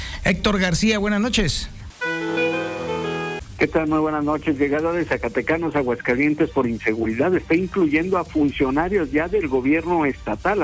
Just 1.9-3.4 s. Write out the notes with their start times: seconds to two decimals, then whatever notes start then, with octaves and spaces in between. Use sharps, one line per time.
2.02 E3 B4
2.19 A4
2.28 G#2
2.36 B4
2.53 B2 C5
2.78 E2
2.87 A4
3.03 B2 G#4